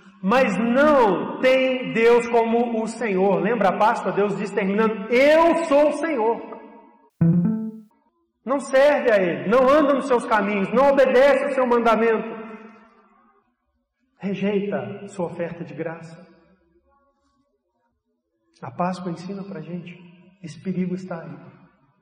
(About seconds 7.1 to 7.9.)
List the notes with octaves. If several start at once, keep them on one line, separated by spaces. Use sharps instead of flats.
E3
F3
A3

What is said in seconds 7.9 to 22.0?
Não serve a Ele, não anda nos seus caminhos, não obedece ao seu mandamento. Rejeita sua oferta de graça. A Páscoa ensina para gente, esse perigo está aí.